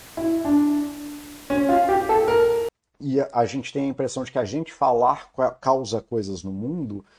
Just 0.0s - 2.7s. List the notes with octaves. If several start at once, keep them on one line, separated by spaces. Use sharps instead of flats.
E4
D4
C#4
F4
G4
A4
A#4